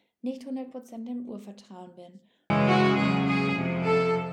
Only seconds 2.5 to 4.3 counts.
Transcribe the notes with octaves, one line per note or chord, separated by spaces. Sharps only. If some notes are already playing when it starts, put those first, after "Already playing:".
Already playing: F#2 C#3 E3 G#3
F#4
E2 C#3 F#3 G#4
G#4
F2 C3 F3
A4